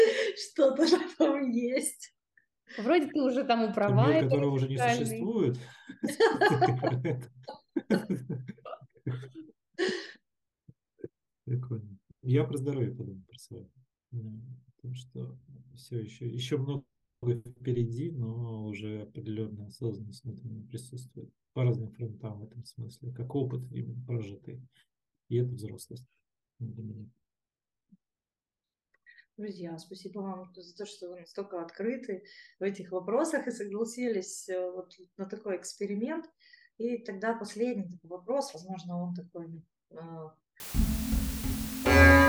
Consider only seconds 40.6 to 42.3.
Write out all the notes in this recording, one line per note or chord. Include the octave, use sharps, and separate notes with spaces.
A3 C4
A3
C4
E2 B2 C#4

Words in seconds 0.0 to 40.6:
Что-то там есть. Вроде ты уже там управляешь. Мир, которого уже не существует. Прикольно. Я про здоровье подумал, про свое. Потому что все еще, еще много впереди, но уже определенная осознанность внутренняя присутствует по разным фронтам в этом смысле, как опыт именно прожитый. И это взрослость для меня. Друзья, спасибо вам за то, что вы настолько открыты в этих вопросах и согласились э, вот на такой эксперимент. И тогда последний такой вопрос, возможно, он такой э,